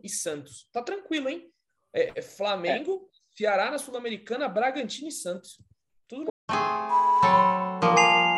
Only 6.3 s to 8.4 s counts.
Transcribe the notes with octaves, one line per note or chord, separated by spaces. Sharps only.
A3 C4 G#4
B5
F#3 C4 A4
F3 G3 A#3 A#4
G#5 A5 C7 F7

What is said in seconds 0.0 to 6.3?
e Santos. Tá tranquilo, hein? É, é Flamengo, é. Ceará na Sul-Americana, Bragantino e Santos. Tudo